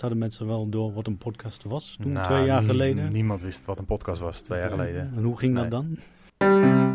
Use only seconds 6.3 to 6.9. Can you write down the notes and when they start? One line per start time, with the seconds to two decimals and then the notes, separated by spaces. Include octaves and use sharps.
6.41 G3
6.63 C3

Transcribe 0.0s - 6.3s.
Hadden mensen wel door wat een podcast was toen, nou, twee jaar geleden? Niemand wist wat een podcast was twee jaar geleden. En hoe ging nee. dat dan?